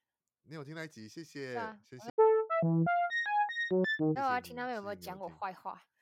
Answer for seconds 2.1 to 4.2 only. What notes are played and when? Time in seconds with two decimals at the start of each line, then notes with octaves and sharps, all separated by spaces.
2.18 A4
2.50 E5
2.63 E3
2.86 F5
3.10 A#6
3.26 G#5
3.49 A#6
3.71 F#3
3.84 A6
3.99 D#3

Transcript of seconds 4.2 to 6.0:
我要听他们有没有讲我坏话。